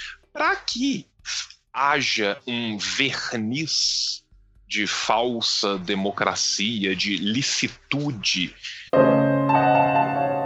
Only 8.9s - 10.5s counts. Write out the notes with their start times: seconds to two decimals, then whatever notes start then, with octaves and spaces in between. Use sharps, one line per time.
8.93 C#3 A3 C#4 C5 D#5
9.49 A5
9.55 D#5 F#5
9.75 F5 A5
9.95 F5 A5
10.16 C#5 F5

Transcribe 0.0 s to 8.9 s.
Para que haja um verniz de falsa democracia, de licitude